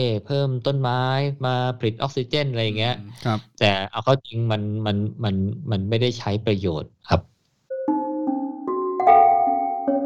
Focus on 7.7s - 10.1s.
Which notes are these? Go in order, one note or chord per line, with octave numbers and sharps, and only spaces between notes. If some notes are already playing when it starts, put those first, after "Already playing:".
Already playing: C5
D#4
C#4
F#4
F#5
A4 F5 G5
C#4
C#4 C#5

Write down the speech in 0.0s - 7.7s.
เพิ่มต้นไม้มาผลิตออกซิเจนอะไรอย่างเงี้ยครับ แต่เอาเข้าจริงมันมันมันมันไม่ได้ใช้ประโยชน์ครับ